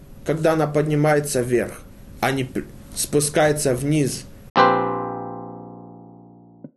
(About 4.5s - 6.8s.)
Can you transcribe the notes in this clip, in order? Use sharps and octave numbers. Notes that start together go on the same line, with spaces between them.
A#1 C4 G4 B4 C5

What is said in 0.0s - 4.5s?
когда она поднимается вверх, а не спускается вниз